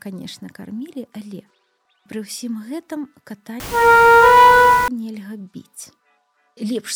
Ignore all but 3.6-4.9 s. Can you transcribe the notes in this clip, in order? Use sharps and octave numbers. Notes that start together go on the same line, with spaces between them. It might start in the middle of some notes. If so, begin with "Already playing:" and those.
A#4
B4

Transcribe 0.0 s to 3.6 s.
конечно кармілі але пры ўсім гэтым кота